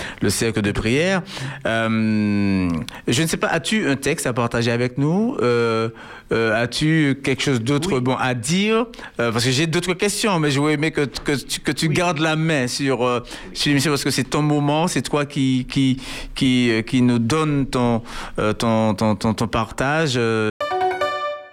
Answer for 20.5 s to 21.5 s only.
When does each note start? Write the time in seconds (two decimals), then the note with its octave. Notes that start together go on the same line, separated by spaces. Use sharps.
20.60 D5
20.71 F#4
20.81 F#4
20.91 F#5
21.01 D5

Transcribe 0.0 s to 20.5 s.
le cercle de prière. Je ne sais pas, as-tu un texte à partager avec nous euh, euh, As-tu quelque chose d'autre Oui. bon à dire? Euh, Parce que j'ai d'autres questions, mais j'aurais aimé que, que, tu, que tu Oui. gardes la main sur, sur l'émission parce que c'est ton moment, c'est toi qui, qui, qui, qui nous donne ton, ton, ton, ton, ton partage,